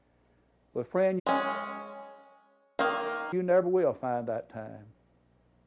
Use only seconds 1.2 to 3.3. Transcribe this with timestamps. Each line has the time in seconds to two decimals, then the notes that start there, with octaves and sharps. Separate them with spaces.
1.26 G#3 C#4
2.79 D#3 A#3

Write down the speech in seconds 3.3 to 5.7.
you never will find that time.